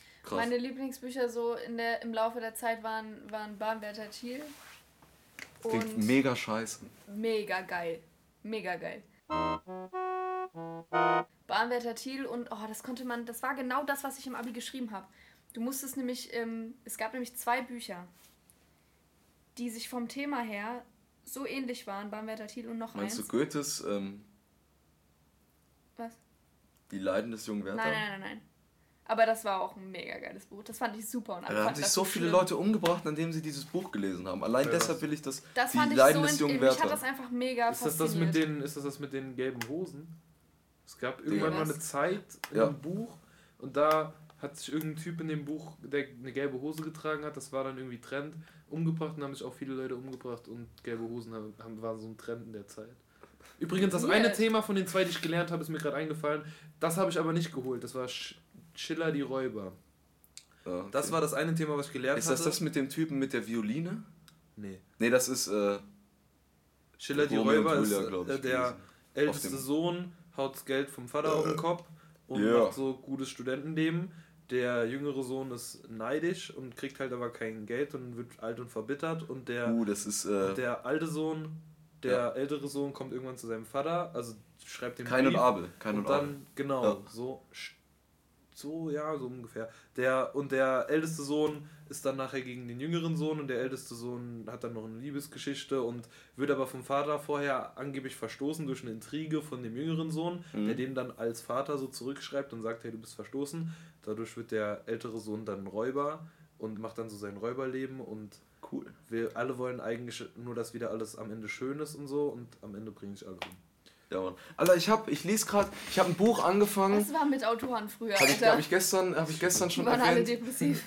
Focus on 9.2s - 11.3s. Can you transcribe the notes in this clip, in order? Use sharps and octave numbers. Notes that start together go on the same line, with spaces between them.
E2 D#4 C6 E6
F#3
F#4
E3
E3 F4 A#4 D#5 F#5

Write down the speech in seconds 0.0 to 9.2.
Krass. Meine Lieblingsbücher so in der, im Laufe der Zeit waren, waren Bahnwärter Thiel. Klingt Und mega scheiße. mega geil. Mega geil.